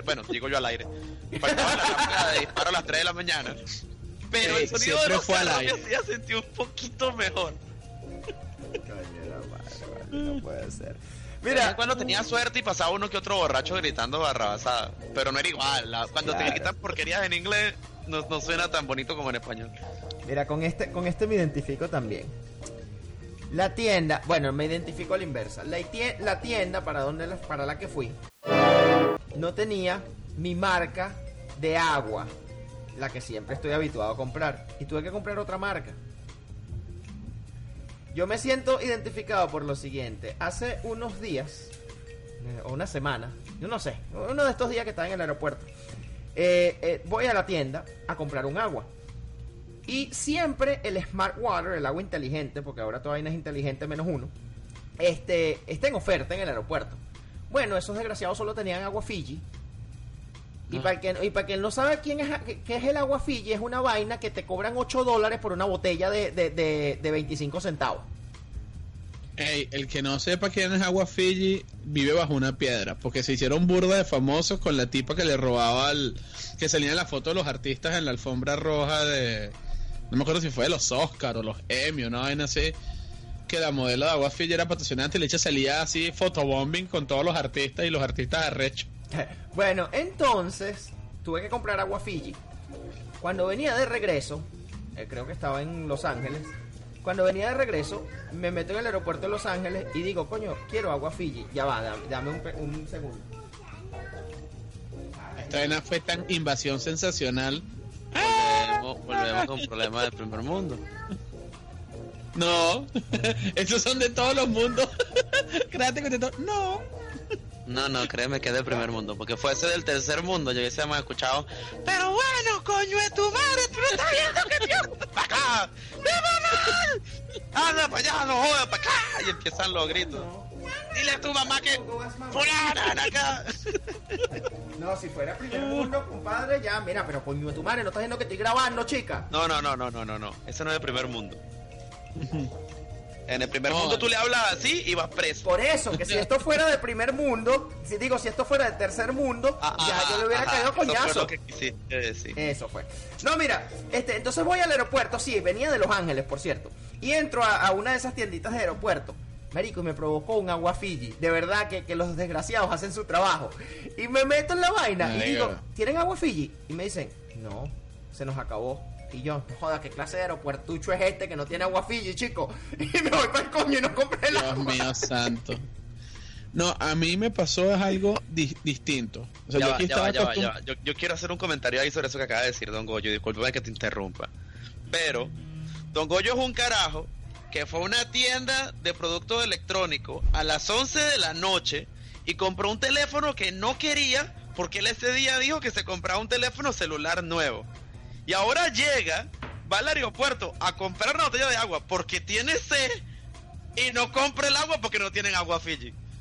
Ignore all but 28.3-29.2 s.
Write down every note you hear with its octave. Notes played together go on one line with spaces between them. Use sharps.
G#2 C#3 E3 D5 E5